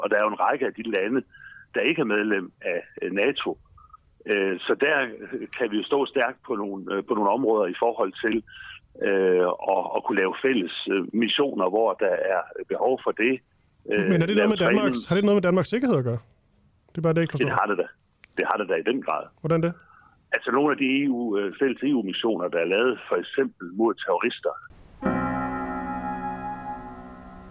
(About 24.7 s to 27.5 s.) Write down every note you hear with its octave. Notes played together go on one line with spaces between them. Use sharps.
B1 C4 G#5